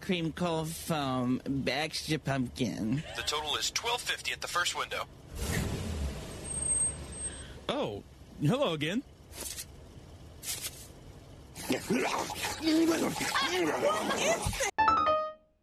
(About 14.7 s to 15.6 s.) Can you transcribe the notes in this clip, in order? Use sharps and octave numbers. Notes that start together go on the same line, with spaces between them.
A5
E6
D#6
D#5